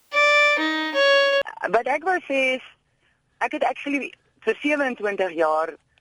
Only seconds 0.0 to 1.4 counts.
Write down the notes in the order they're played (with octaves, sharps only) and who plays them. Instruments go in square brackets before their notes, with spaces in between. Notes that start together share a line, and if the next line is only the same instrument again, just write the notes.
[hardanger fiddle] D5
D#4
C#5